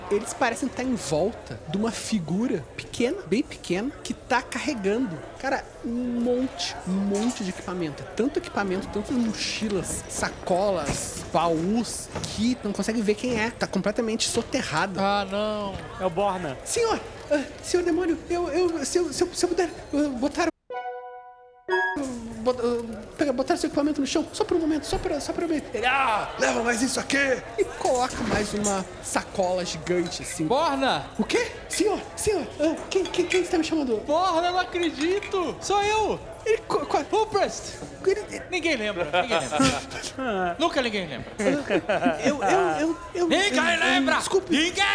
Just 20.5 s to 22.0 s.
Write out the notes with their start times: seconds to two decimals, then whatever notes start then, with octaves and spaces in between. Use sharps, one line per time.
20.70 B4 F#5
21.69 F#4 E5 A#5 G#6